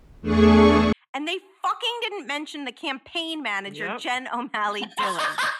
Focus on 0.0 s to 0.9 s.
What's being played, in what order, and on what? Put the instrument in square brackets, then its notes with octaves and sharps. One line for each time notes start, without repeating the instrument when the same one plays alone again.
[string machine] E2 A3 D4 G#4 C#6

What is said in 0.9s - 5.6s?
And they fucking didn't mention the campaign manager, Yep. Jen O'Malley Dillon.